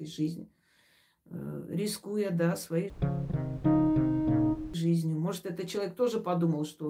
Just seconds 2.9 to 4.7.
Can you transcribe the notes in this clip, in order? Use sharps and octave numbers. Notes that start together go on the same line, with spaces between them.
C#3 F3
F3
C3 D#3
C#3 F3 D#4
C3 D#3
A#2 C#3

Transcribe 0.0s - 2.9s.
и жизнь. Э, рискуя, да, своей